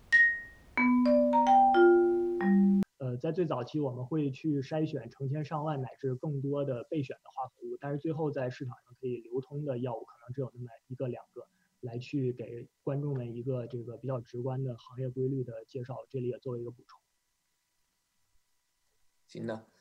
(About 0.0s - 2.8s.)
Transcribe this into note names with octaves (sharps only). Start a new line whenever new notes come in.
A#6
B3
D5
A#5
G5
F4
G3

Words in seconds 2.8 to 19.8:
呃，在最早期我们会去筛选成千上万乃至更多的备选的化合物，但是最后在市场上可以流通的药物可能只有那么一个两个，来去给观众们一个这个比较直观的行业规律的介绍。这里也作为一个补充。行的。